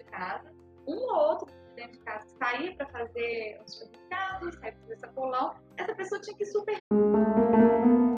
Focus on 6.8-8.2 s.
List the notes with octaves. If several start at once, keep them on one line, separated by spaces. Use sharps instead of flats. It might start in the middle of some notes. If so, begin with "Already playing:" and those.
G#3
A3
A#3
A3
A#3
B3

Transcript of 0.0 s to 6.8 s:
casa, um ou outro de dentro de casa saía para fazer os supermercados, saía para fazer sacolão. Essa pessoa tinha que ir super